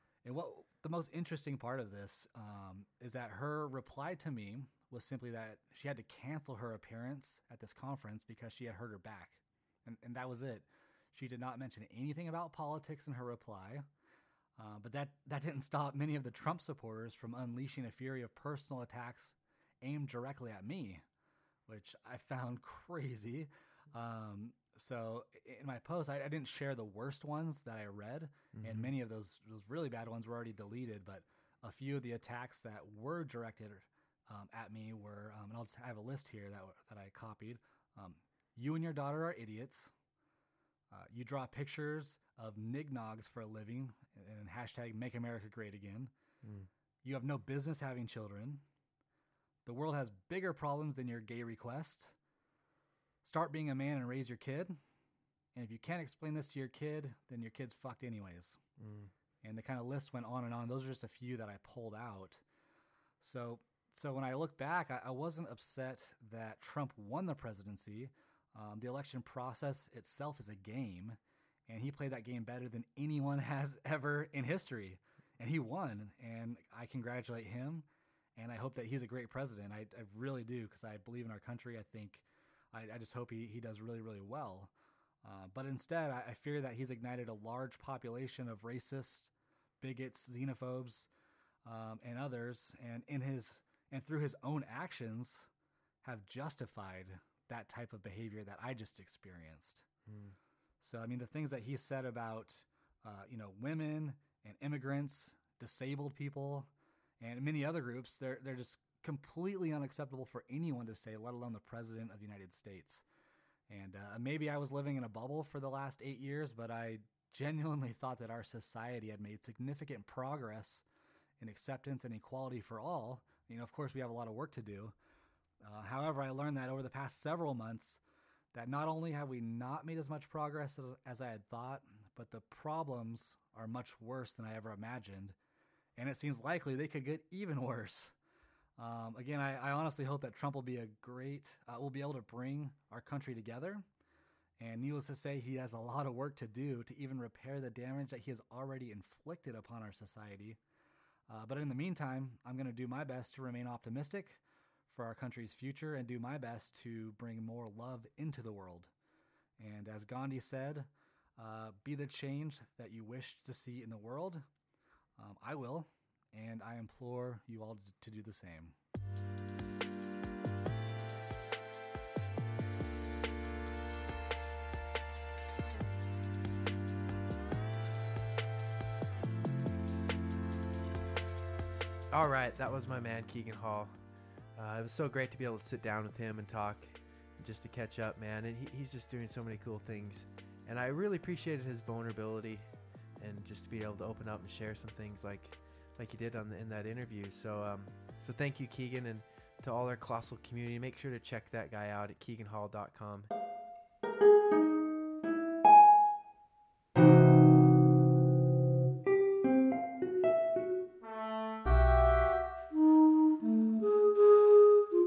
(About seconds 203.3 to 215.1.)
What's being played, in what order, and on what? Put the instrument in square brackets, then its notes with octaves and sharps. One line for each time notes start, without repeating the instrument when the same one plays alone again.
[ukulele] F5
A#4
G#4
D#4
E4
G#5
[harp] C3 E3 D#4 F#4
[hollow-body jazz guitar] G4
C4
F5
F#4
E5
F#4
[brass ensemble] A3
[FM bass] B1 [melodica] F#4 G4 G5 [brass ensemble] E5
[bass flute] D#4
A3
G#4
G#4
F4